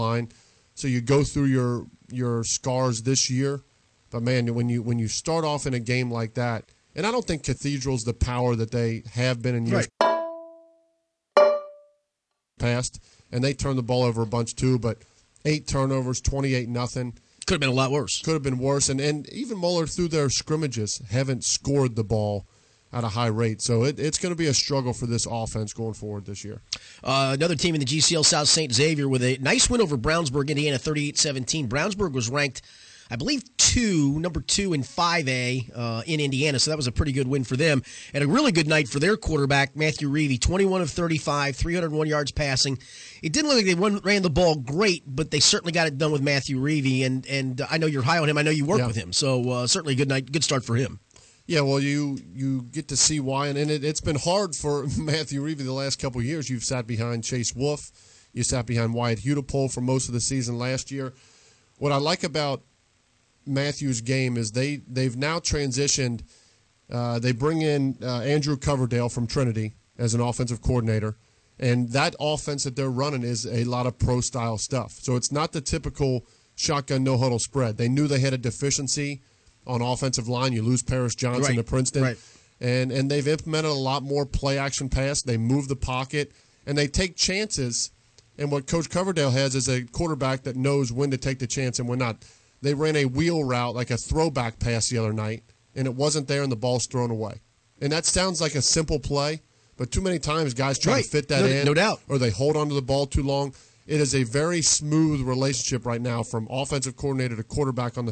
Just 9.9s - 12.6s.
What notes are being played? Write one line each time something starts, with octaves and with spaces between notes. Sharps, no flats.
E4
D5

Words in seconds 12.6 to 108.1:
past. And they turned the ball over a bunch too, but eight turnovers, twenty-eight nothing. Could have been a lot worse. Could have been worse. And and even Moeller through their scrimmages haven't scored the ball at a high rate. So it, it's going to be a struggle for this offense going forward this year. Uh, another team in the GCL South St. Xavier with a nice win over Brownsburg, Indiana, 38-17. Brownsburg was ranked– I believe, two, number two in 5A uh, in Indiana. So that was a pretty good win for them. And a really good night for their quarterback, Matthew Rueve, 21 of 35, 301 yards passing. It didn't look like they won, ran the ball great, but they certainly got it done with Matthew Rueve. And, and I know you're high on him. I know you work yeah. with him. So uh, certainly a good night, good start for him. Yeah, well, you you get to see why, and, and it, has been hard for Matthew Rueve the last couple years. You've sat behind Chase Wolf, you sat behind Wyatt Hudepohl for most of the season last year. What I like about Matthews' game is they they've now transitioned. Uh, they bring in uh, Andrew Coverdale from Trinity as an offensive coordinator, and that offense that they're running is a lot of pro style stuff. So it's not the typical shotgun no huddle spread. They knew they had a deficiency on offensive line. You lose Paris Johnson right. to Princeton. Right. and and they've implemented a lot more play action pass. They move the pocket and they take chances. And what Coach Coverdale has is a quarterback that knows when to take the chance and when not. They ran a wheel route, like a throwback pass the other night, and it wasn't there, and the ball's thrown away. And that sounds like a simple play, but too many times guys try Right. to fit that No- in, no doubt. or they hold onto the ball too long. It is a very smooth relationship right now from offensive coordinator to quarterback on the